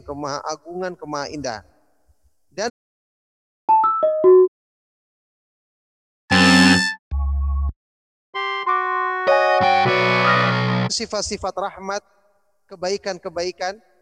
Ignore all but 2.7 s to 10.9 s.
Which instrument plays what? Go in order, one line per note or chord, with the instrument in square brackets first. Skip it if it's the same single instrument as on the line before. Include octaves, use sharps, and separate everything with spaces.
[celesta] A5
E6
D#5
F#4
[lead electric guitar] F#2 [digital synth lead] C4 [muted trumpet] A5
[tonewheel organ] C#2
[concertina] G4 C6
[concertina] F#4 [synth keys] C6 D6
[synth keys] C#5 F#5 G#5 [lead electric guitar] D#5
[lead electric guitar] G2 G5
[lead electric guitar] B1 C#5 [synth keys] F#4 [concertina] B4 D5 E5
[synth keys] D#6 F6 A#6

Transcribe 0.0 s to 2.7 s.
kemahaagungan, kemahaindahan. Dan